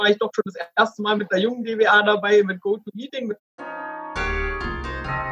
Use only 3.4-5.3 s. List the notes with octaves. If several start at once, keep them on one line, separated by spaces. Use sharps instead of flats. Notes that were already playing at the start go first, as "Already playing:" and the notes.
F3 C#4 D#4
D1 G4 G#4 C#5 F5 F#5
C2 A#3 F4
D#4 C5
C#3 C4 F4 A4 D#5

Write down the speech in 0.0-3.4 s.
war ich doch schon das erste Mal mit der jungen DWA dabei, mit GoToMeeting, mit